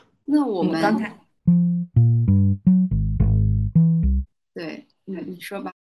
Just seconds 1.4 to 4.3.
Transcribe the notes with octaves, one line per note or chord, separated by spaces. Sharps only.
F3
A#2
G2
F#3
G#1
G#1
E3
C2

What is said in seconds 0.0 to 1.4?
那我们刚才，